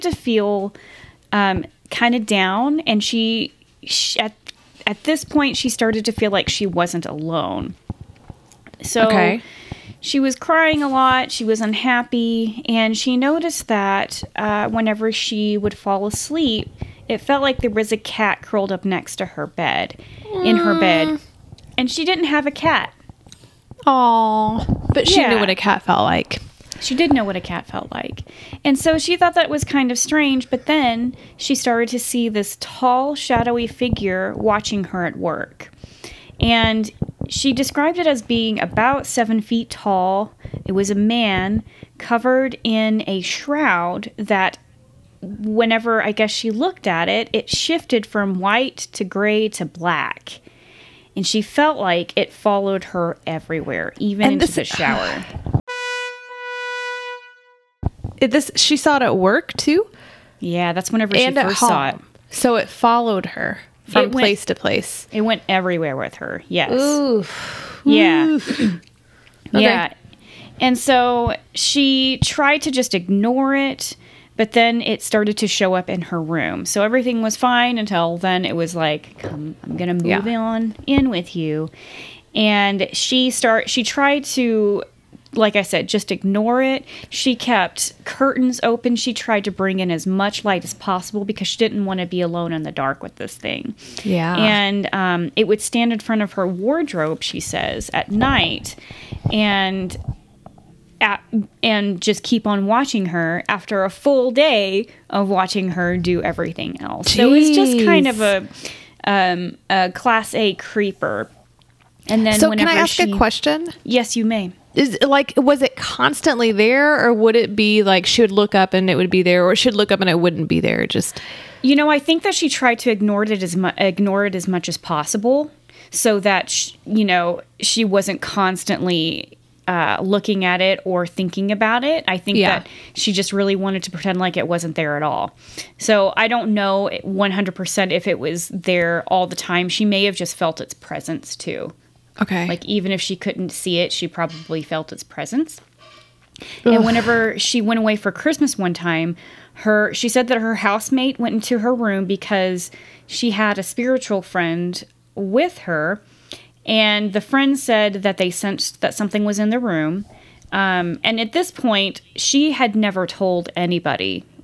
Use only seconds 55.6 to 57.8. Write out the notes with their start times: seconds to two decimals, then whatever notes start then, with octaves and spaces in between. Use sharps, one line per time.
55.69 B4
56.31 B4